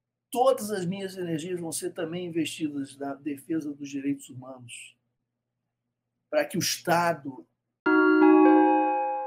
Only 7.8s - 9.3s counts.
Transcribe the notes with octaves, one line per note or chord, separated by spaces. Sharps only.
D#4 F#4 F6
D#4 F#4 G#5
C5 G#5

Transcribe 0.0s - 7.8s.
todas as minhas energias vão ser também investidas na defesa dos direitos humanos, para que o Estado